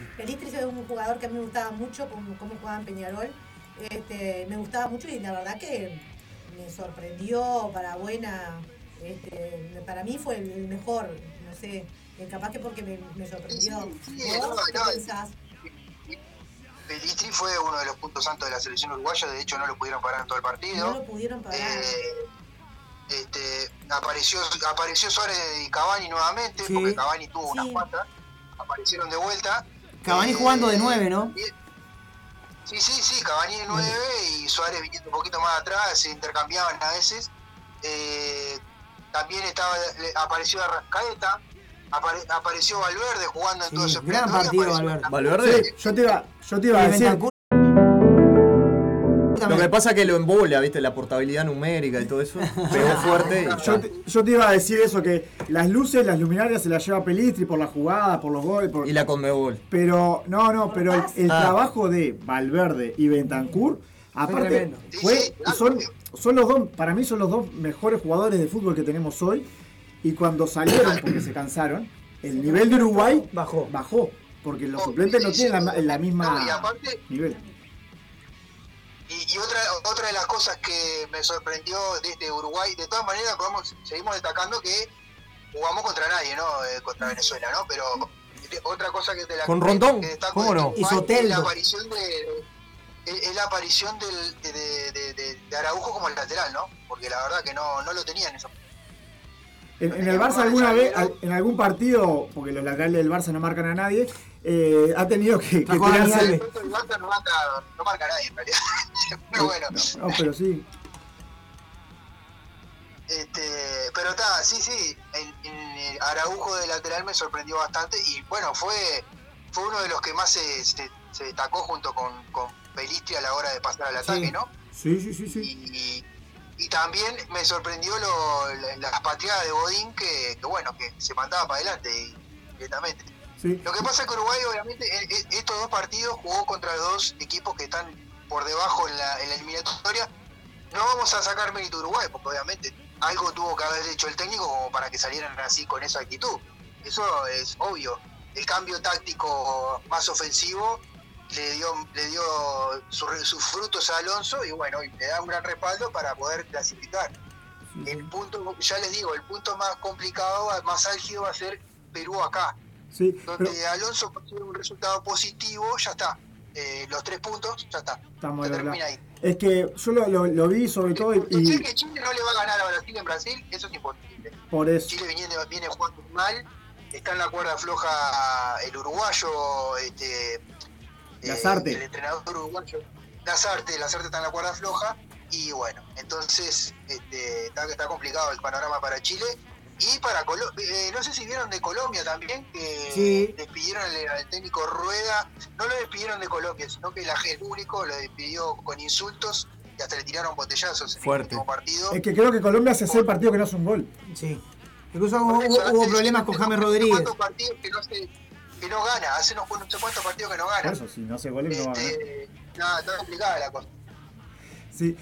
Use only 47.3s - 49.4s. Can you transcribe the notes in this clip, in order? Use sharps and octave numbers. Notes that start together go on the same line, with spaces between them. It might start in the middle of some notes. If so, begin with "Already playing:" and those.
E2 C3 E3 B3
G3
E2 C3 E3 A3
E4
A4
E2 C3 E3
E2 C3 E3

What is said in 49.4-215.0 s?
Lo que pasa es que lo embola, viste, la portabilidad numérica y todo eso. Pegó fuerte y Yo te, yo te iba a decir eso, que las luces, las luminarias se las lleva Pelistri por la jugada, por los goles, por, Y la Conmebol. pero no, no, pero el, el Ah. trabajo de Valverde y Bentancur, aparte, fue, son, son los dos, para mí son los dos mejores jugadores de fútbol que tenemos hoy. Y cuando salieron, porque se cansaron, el nivel de Uruguay Bajó. bajó, porque los suplentes no tienen la, la misma No, y aparte- nivel. Y, y otra, otra de las cosas que me sorprendió desde Uruguay, de todas maneras podemos, seguimos destacando que jugamos contra nadie, ¿no? Eh, contra Venezuela, ¿no? Pero de- otra cosa que de la Con que- Rondón, que destaco ¿cómo no? Uruguay Y Soteldo. La aparición de, es- la aparición del, de, de- de- de- de Araujo como el lateral, ¿no? Porque la verdad que no, no lo tenían eso. En, en el Barça alguna vez, al- en algún partido, porque los laterales del Barça no marcan a nadie, eh, ha tenido que, que tirarse. El Barça no marca, no marca a nadie en realidad. Pero bueno. No, pero sí. Este, pero está, sí, sí, el, el Araujo de lateral me sorprendió bastante y bueno, fue, fue uno de los que más se, se- se destacó junto con, con Pelistri a la hora de pasar al ataque, ¿no? Sí, sí, sí, sí. Y, y también me sorprendió lo, la- las pateadas de Bodín que, que bueno, que se mandaba para adelante y- directamente. Sí. Lo que pasa es que Uruguay, obviamente, e- e- estos dos partidos jugó contra dos equipos que están por debajo en la, en la eliminatoria. No vamos a sacar mérito a Uruguay, porque obviamente algo tuvo que haber hecho el técnico como para que salieran así con esa actitud. Eso es obvio. El cambio táctico más ofensivo le dio, le dio su- sus frutos a Alonso y bueno, y le da un gran respaldo para poder clasificar. El punto, ya les digo, el punto más complicado, más álgido va a ser Perú acá Sí, donde pero Alonso consigue un resultado positivo, ya está. Eh, los tres puntos, ya está. estamos Se de termina ahí. Es que yo lo, lo- lo vi sobre todo y, sé que Chile no le va a ganar a Brasil en Brasil, eso es imposible. por eso. Chile viene, viene jugando mal, está en la cuerda floja el uruguayo, este, eh, Lazarte. el entrenador uruguayo, Lazarte, Lazarte está en la cuerda floja, y bueno, entonces este, está, está complicado el panorama para Chile, Y para Colo- eh, no sé si vieron de Colombia también, que Sí. despidieron al, al técnico Rueda, no lo despidieron de Colombia, sino que la, el público lo despidió con insultos y hasta le tiraron botellazos en Fuerte. el último partido. Es que creo que Colombia hace seis partidos que no hace un gol. Sí. Incluso hubo, problemas con James Rodríguez. cuántos partidos que no, se- que no gana, hace no, no sé cuántos partidos que no gana. eso, si no hace goles no va a ganar. Este, nada, está complicada la cosa. Sí.